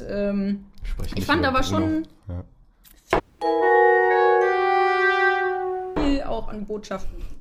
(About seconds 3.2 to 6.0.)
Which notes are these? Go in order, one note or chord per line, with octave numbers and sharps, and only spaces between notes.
E4 A#4 B4 G#5
F#4 A#5
C#5
G4 G5